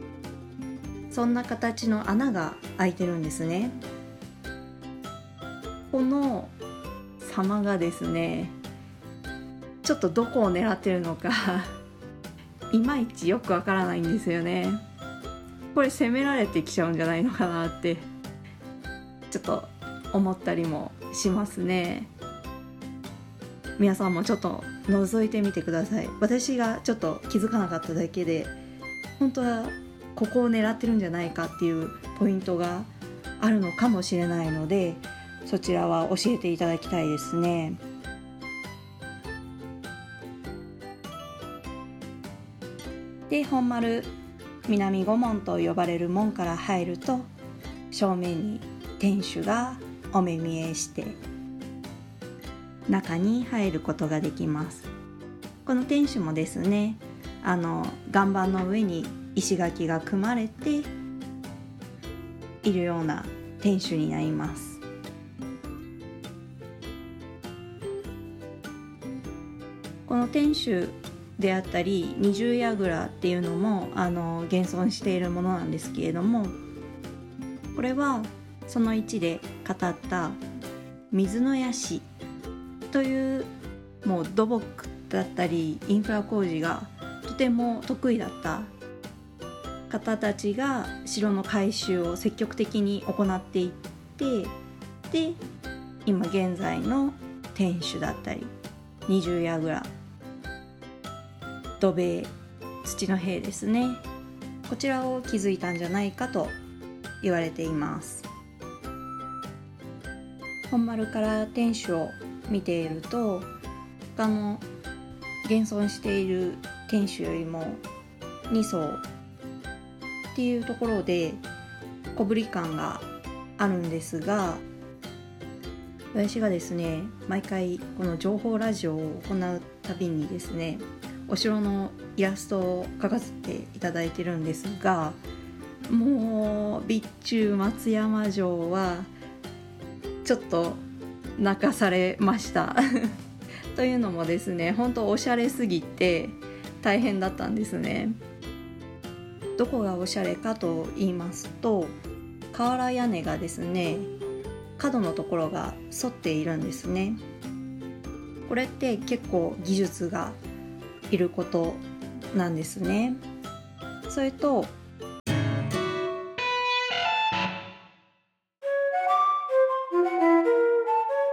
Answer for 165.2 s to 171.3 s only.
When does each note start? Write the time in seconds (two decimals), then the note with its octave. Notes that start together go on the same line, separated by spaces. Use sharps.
165.27 D2 A2 C#3 D4 D#4
165.71 E4 F#4 D5 E5
166.39 B4
166.91 F5 F#5
167.05 A5
167.33 F#3 E4
168.64 C#5
168.92 F#5
169.08 D6
169.50 C5
169.69 C6
169.91 F4
170.04 F#5
170.20 E4
170.45 A#4
170.86 A5
171.09 C#5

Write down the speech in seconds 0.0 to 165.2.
そんな形の穴が開いてるんですね。この様がですねちょっとどこを狙ってるのかいまいちよくわからないんですよね。これ攻められてきちゃうんじゃないのかなってちょっと思ったりもしますね。皆さんもちょっと覗いてみてください。私がちょっと気づかなかっただけで本当はここを狙ってるんじゃないかっていうポイントがあるのかもしれないのでそちらは教えていただきたいですね。で本丸南御門と呼ばれる門から入ると正面に天守がお目見えして中に入ることができますこの天守もですねあの岩盤の上に石垣が組まれているような天守になります。この天守であったり二重櫓っていうのもあの現存しているものなんですけれどもこれは その1で語った 水の屋敷というもう土木だったりインフラ工事がとても得意だった方たちが城の改修を積極的に行っていってで今現在の天守だったり二重櫓土塀土の塀ですね。こちらを築いたんじゃないかと言われています。本丸から天守を見ていると他の現存している天守よりも 2層 っていうところで小ぶり感があるんですが私がですね毎回この情報ラジオを行うたびにですねお城のイラストを描かせていただいてるんですがもう備中松山城はちょっと泣かされました。というのもですね本当おしゃれすぎて大変だったんですね。どこがおしゃれかと言いますと瓦屋根がですね角のところが反っているんですね。これって結構技術がいることなんですね。それと